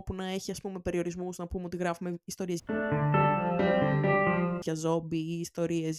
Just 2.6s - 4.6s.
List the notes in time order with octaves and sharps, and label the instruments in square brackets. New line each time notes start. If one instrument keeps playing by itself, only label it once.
[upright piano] A3 [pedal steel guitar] D4
[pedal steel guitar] D3
[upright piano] G3 [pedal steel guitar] A4
[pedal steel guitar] F3
[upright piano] G3 [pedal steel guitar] C4
[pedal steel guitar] D3
[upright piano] G3 [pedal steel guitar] G4
[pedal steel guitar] F3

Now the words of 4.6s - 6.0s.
για ζόμπι ή ιστορίες